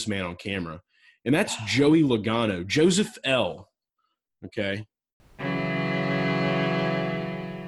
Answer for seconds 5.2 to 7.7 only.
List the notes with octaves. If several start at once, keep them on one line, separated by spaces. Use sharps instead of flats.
C#3 E3 F#3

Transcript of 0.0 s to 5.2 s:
man on camera, and that's Joey Logano, Joseph L. Okay,